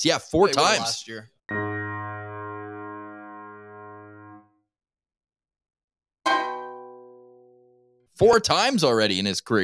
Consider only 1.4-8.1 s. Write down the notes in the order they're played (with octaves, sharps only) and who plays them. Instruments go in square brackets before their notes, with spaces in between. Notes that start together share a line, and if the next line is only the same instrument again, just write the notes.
[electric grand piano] G#2 A#6
[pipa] B2 G5 C6